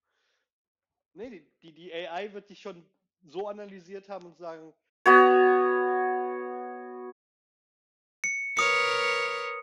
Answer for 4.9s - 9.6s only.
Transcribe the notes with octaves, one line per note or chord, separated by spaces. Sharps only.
B3 F#4 C#5
C#7
A#4 B4 C#5 D#6 C#7